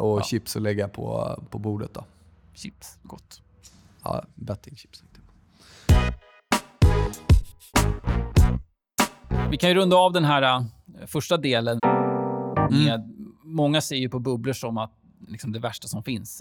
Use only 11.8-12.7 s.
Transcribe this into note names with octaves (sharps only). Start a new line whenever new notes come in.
C3 G3 A#3 B3 A4 A#4
G#1 D2 D#3 D5 G5 A#5